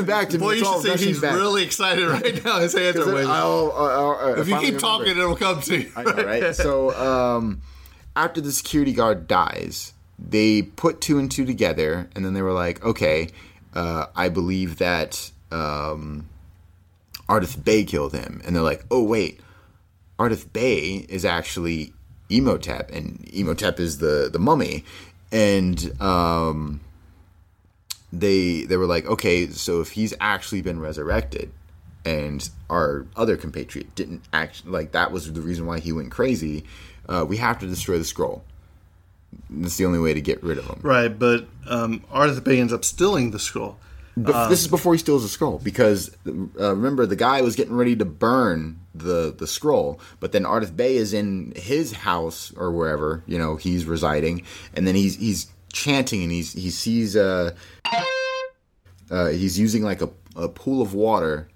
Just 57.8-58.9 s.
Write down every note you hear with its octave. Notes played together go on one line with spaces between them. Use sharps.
A#5
F5
C5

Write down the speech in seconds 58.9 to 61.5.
uh he's using like a, a pool of water